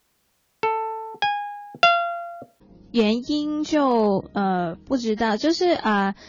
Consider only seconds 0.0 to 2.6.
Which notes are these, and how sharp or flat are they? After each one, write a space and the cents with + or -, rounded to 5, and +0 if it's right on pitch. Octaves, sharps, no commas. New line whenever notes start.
A4 +10
G#5 -20
F5 -25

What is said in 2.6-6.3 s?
原因就呃不知道，就是啊、呃